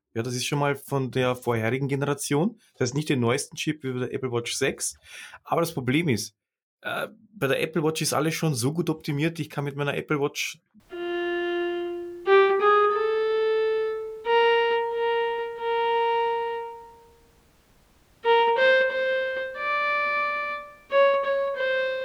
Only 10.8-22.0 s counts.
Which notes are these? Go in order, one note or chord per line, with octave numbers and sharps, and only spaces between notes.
F4
G4
G#4
A4
A#4
A#4
A#4
A#4
C5
C5
D5
C#5
C#5
C5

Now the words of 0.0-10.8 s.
Ja, das ist schon mal von der vorherigen Generation. Das heißt nicht den neuesten Chip wie bei der Apple Watch 6. Aber das Problem ist, äh, bei der Apple Watch ist alles schon so gut optimiert. Ich kann mit meiner Apple Watch